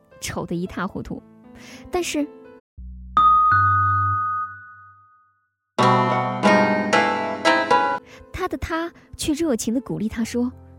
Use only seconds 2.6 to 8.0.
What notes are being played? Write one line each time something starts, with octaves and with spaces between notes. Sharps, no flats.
B1
D#6
G2 F#6
B2 G3 A3 C4 F#4
B2 F#5
G2 E3 F3 G#3 D#4 G5
E3 A3 E4 D5 F5
C4 D#4 E4
C#4 B4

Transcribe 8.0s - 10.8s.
他的他却热情地鼓励他说